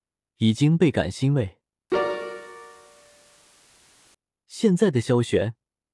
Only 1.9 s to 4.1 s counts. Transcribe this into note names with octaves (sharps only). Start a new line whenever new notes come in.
F#4 A#4 D5